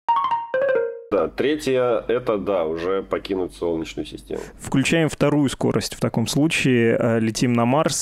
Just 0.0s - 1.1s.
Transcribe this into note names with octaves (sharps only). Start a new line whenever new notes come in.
A#5
C#6
C6
A#5
C5
C#5
C5
A#4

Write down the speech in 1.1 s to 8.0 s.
Да, третья— это, да, уже покинуть Солнечную систему. Включаем вторую скорость в таком случае, э, летим на Марс.